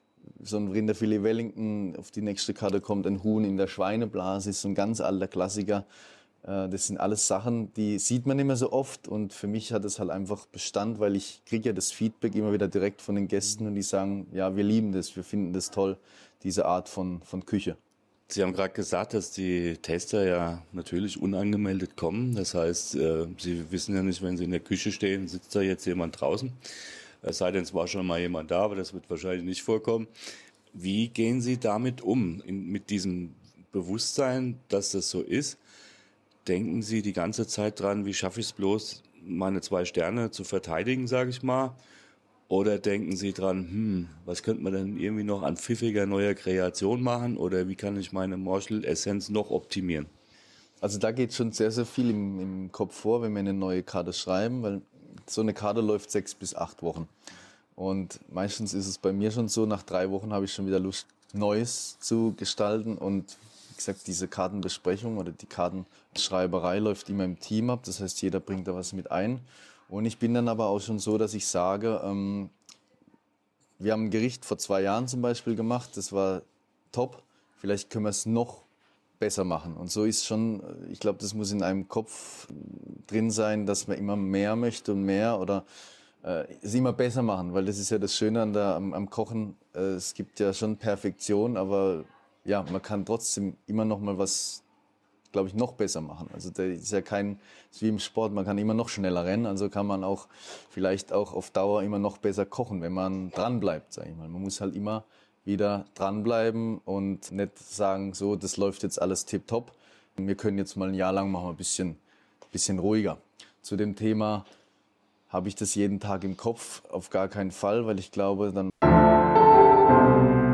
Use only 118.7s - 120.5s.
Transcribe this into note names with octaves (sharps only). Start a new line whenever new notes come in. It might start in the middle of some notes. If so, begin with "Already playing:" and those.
D2 D3 F3 E5
A4
G4
A4
C2 B2 C5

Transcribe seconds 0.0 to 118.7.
So ein Rinderfilet Wellington, auf die nächste Karte kommt ein Huhn in der Schweineblase, ist so ein ganz alter Klassiker. Äh, das sind alles Sachen, die sieht man mehr so oft und für mich hat es halt einfach Bestand, weil ich kriege ja das Feedback immer wieder direkt von den Gästen und die sagen, ja, wir lieben das, wir finden das toll, diese Art von, von Küche. Sie haben gerade gesagt, dass die Tester ja natürlich unangemeldet kommen. Das heißt, äh, Sie wissen ja nicht, wenn Sie in der Küche stehen, sitzt da jetzt jemand draußen. Es sei denn, es war schon mal jemand da, aber das wird wahrscheinlich nicht vorkommen. Wie gehen Sie damit um, mit diesem Bewusstsein, dass das so ist? Denken Sie die ganze Zeit dran, wie schaffe ich es bloß, meine zwei Sterne zu verteidigen, sage ich mal? Oder denken Sie dran, hm, was könnte man denn irgendwie noch an pfiffiger neuer Kreation machen? Oder wie kann ich meine Marshall-Essenz noch optimieren? Also da geht schon sehr, sehr viel im, im, Kopf vor, wenn wir eine neue Karte schreiben, weil so eine Karte läuft sechs bis acht Wochen. Und meistens ist es bei mir schon so, nach drei Wochen habe ich schon wieder Lust, Neues zu gestalten. Und wie gesagt, diese Kartenbesprechung oder die Kartenschreiberei läuft immer im Team ab. Das heißt, jeder bringt da was mit ein. Und ich bin dann aber auch schon so, dass ich sage, ähm, wir haben ein Gericht vor zwei Jahren zum Beispiel gemacht, das war top. Vielleicht können wir es noch besser machen. Und so ist schon, ich glaube, das muss in einem Kopf drin sein, dass man immer mehr möchte und mehr oder äh, es immer besser machen, weil das ist ja das Schöne an der, am, am Kochen. Äh, es gibt ja schon Perfektion, aber ja, man kann trotzdem immer noch mal was glaube ich, noch besser machen. Also der ist ja kein, ist wie im Sport, man kann immer noch schneller rennen, also kann man auch vielleicht auch auf Dauer immer noch besser kochen, wenn man dran bleibt, sage ich mal. Man muss halt immer wieder dranbleiben und nicht sagen, so, das läuft jetzt alles tipptopp. Wir können jetzt mal ein Jahr lang machen, ein bisschen, bisschen ruhiger. Zu dem Thema habe ich das jeden Tag im Kopf, auf gar keinen Fall, weil ich glaube, dann